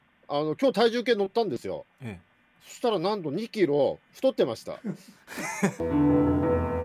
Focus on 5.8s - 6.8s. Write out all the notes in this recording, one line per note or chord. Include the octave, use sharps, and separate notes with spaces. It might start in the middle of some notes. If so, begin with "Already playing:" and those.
Already playing: E2 E4
D3
F1
F1
E2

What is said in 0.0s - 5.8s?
あの、今日体重計乗ったんですよ。ええ そしたらなんと2キロ太ってました。